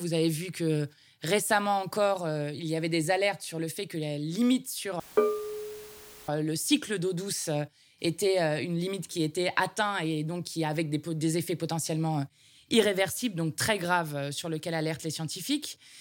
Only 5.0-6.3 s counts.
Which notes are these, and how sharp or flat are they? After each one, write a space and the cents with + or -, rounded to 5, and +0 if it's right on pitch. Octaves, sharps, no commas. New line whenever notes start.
G#4 +30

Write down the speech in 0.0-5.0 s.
Vous avez vu que récemment encore, euh, il y avait des alertes sur le fait que la limite sur